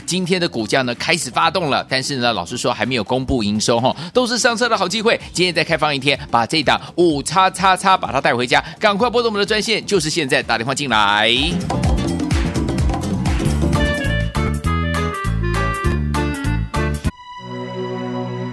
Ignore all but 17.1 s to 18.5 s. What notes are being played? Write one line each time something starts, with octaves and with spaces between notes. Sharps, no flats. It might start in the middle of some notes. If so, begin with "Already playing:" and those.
Already playing: B5
B2 F#3
B5